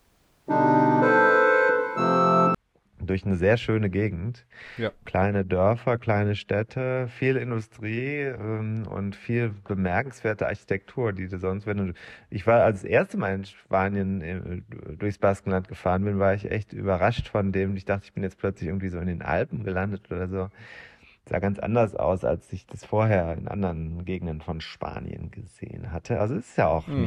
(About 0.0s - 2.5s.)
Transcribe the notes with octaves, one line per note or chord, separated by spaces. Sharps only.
B2 D3 G3 D4 D#4
A4 B4 C5
C3 F3 A3 E6